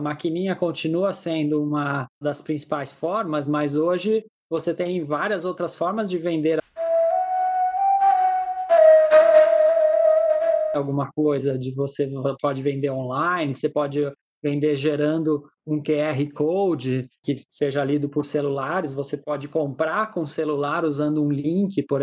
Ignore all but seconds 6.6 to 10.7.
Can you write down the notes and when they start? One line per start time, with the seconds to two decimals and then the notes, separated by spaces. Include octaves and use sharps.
6.78 E5
7.11 F#5
7.77 G5
8.00 G5
8.11 F#5
8.70 E5
8.77 D#5
9.11 D#5
9.22 E5
9.34 D#5
9.46 E5
9.58 D#5
9.69 E5
9.81 D#5
9.93 E5
10.05 D#5
10.17 E5
10.29 D#5
10.40 E5
10.52 D#5